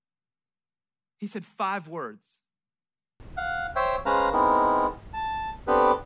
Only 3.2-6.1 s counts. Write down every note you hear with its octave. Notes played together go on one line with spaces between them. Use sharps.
F5 F#5
C5 C#5 E5 G5
G#3 C#4 B4 C5 F5 A#5
G#3 B3 C4 D#4 E4 A#4
A5
B3 C4 D4 G4 A4 B4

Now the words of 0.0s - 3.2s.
He said five words.